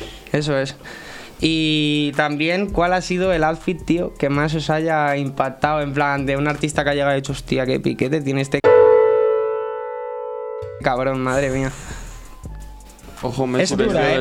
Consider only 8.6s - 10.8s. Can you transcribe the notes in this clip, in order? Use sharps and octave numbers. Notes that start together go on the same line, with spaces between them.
A4 B4 C#5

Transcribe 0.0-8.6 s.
Eso es. Y también, ¿cuál ha sido el outfit, tío, que más os haya impactado? En plan, de un artista que haya llegado y dicho, hostia, qué piquete tiene este